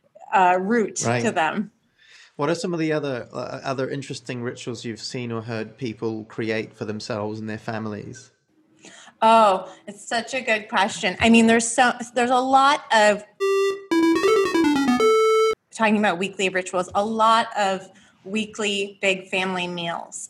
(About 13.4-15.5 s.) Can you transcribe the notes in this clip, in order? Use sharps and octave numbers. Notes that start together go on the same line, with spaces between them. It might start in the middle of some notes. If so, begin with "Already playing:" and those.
Already playing: G4
E4
E4
F#4
G4
A4
G4
F#4
E4
D4
C#4
B3
A4